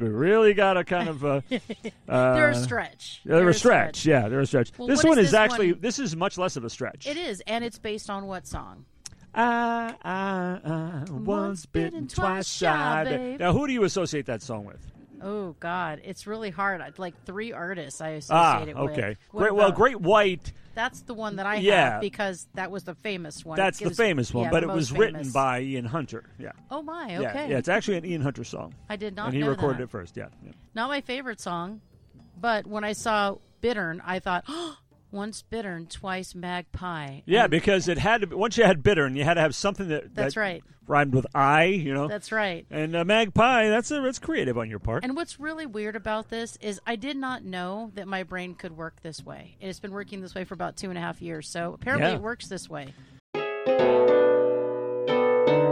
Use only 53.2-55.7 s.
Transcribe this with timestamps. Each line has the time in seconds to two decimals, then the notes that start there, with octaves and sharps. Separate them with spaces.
53.34 G#4 C#5 E5
53.66 C4 G#4
53.79 B2 A3 B3 C#5
54.08 D4
55.07 B3 A4 D5 G5
55.47 D3 D#4 F#5 A5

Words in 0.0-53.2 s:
we really got to kind of. Uh, They're uh, a stretch. they're, They're a stretch. Yeah, they're a stretch. Well, this what one is is this actually one? this is much less of a stretch. It is, and it's based on what song? I, I, I, once bitten, twice shy. babe. Now, who do you associate that song with? Oh God, it's really hard. I'd like three artists I Ah, associate it with. okay. What Great. Well, Great White. That's the one that I Yeah. have because that was the famous one. That's the famous one, yeah, but it was most written by Ian Hunter. Yeah. Oh my, okay. Yeah, it's actually an Ian Hunter song. I did not and he recorded that. it first. Yeah. yeah. Not my favorite song, but when I saw Bittern, I thought, oh, once Bittern, twice Magpie. Yeah, And because it had to. Be, once you had bitter, and you had to have something that That's that right. rhymed with I. You know. that's right. and uh, magpie. That's a, that's creative on your part. And what's really weird about this is I did not know that my brain could work this way. It has been working this way for about two and a half years, so apparently Yeah. it works this way.